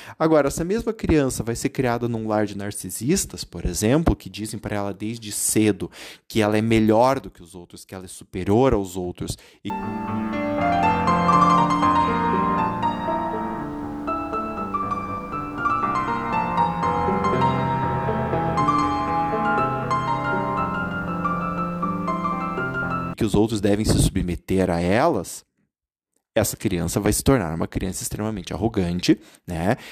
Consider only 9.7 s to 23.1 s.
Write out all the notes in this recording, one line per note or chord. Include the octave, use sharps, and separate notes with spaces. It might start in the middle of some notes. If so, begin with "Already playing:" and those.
Already playing: G3 A#3 D4 A5
A2
A2
D4
F2 F5
G5
F1 A5
F3 C6
D6
D3 C6
D6
C6
D3 A#5
C6
F2 C6
A#5
A#3
G3
A#2 A5
A#1 A#5
E4
A3
D3
D2
E4 E6
A3 E6
G2 E6
D6
A1
D6
A1
D3 E6
A#2 F6
D6
E6
C2 D6
C6
A#3 A#5
F3 A5
E2 A#5
F1 C6
G3
C6
C3
A#5
E2
E1
A3
E3
D3 C6
D6
E2 C6
E2
A3
F6
C3 E6
E2
C6
D4 A#5
F6
G3
F2 E6
F6
G1
F6
F3 E6
D6
D3
E6
F3 E6
G2 D6
E4 C6
D6
C4
E6
C3 F6
F6
F2
E6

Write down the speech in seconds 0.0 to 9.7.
Agora, essa mesma criança vai ser criada num lar de narcisistas, por exemplo, que dizem para ela desde cedo que ela é melhor do que os outros, que ela é superior aos outros e